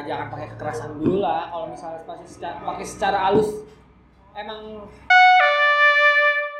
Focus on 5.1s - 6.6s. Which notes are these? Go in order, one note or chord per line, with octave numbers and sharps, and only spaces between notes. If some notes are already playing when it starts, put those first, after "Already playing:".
Already playing: F#5
D5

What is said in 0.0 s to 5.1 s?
jangan pakai kekerasan dulu lah. Kalau misalnya pasti secara, pakai secara halus, emang